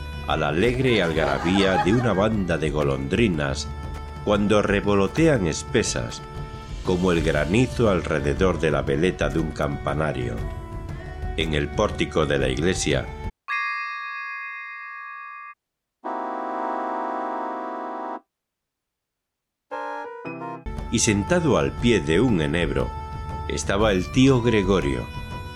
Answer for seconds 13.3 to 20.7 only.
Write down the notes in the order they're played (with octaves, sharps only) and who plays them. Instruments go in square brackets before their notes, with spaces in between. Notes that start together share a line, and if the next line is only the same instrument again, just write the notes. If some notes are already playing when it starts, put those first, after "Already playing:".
[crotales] C#6 D6 G#6 A#6 C7 D#7
[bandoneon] A#3 C4 D#4 E4 F#4 G4
[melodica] D4 A#4 G#5 [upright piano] C5
[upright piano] A#4 [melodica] B4
[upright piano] C3 E3 D#7
[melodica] F4 A#4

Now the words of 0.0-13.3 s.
a la alegre algarabía de una banda de golondrinas cuando revolotean espesas como el granizo alrededor de la veleta de un campanario. En el pórtico de la iglesia